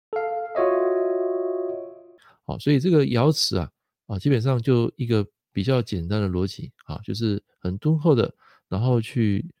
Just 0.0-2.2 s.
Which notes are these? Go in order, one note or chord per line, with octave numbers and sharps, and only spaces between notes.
A4 F5
F4 F#4 C#5 D#5 E5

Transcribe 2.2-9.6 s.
好，所以这个瑶池啊，啊，基本上就一个比较简单的逻辑啊，就是很敦厚的，然后去